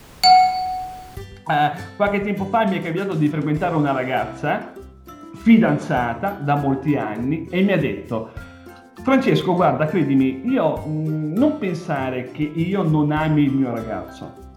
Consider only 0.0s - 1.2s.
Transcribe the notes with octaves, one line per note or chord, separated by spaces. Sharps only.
F#5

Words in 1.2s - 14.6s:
Eh, qualche tempo fa mi è capitato di frequentare una ragazza fidanzata da molti anni e mi ha detto Francesco, guarda, credimi, io mh, mm, non pensare che io non ami il mio ragazzo,